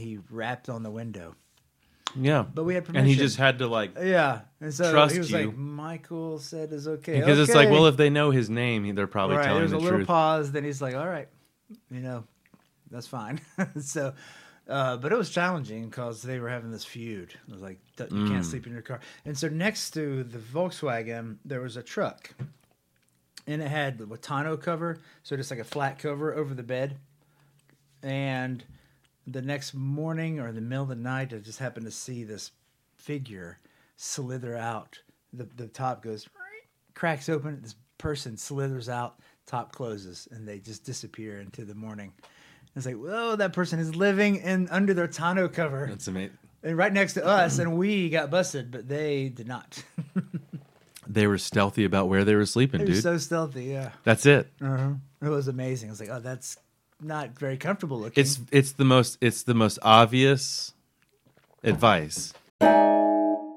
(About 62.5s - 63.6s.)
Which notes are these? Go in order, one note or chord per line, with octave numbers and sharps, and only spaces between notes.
G#3 D#4 D5 E5 G#5